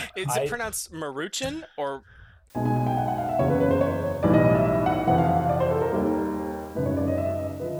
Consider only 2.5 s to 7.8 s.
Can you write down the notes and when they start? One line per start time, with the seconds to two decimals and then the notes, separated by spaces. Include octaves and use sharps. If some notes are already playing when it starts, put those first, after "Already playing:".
2.55 B1 B2 G#3 G#5
2.65 G#5
2.76 G#5
2.86 G5
2.97 F#5
3.08 F#5
3.18 F5
3.29 E5
3.39 F#1 E2 C#3 C#5
3.50 B4
3.60 B4
3.71 C5
3.81 C#5
4.23 B1 A2 E3 G3 D5
4.34 D#5
4.45 D#5
4.55 E5
4.65 E5
4.86 F#5
5.07 F2 C3 E3 F#5
5.18 F5
5.28 F5
5.49 D5
5.60 C5
5.71 A4
5.81 A#4
5.92 D#2 D#3 G3 A#3
6.75 G#1 F#2 C#3 B4
6.86 C#5
6.97 D5
7.08 D#5
7.18 E5
7.39 D#5
7.60 D3 F3 B4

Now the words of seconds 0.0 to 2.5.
I- it pronounced Maruchan or